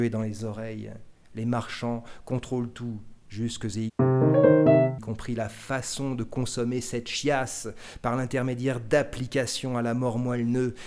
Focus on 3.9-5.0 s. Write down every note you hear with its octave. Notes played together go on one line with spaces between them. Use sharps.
C3
D#3
C#5
D#3 C5
C3 E5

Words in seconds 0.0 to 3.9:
et dans les oreilles. Les marchands contrôlent tout, jusque et y